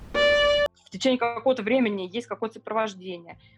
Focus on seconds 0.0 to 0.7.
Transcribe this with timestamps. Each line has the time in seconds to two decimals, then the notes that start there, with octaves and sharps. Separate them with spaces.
0.15 D5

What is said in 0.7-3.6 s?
в течение какого-то времени есть какое-то сопровождение.